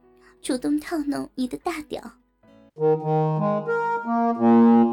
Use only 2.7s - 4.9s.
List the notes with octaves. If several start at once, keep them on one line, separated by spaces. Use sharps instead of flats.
D#3
D#3
G#3
A#4
A#3
A#2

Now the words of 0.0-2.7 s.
主动套弄你的大屌。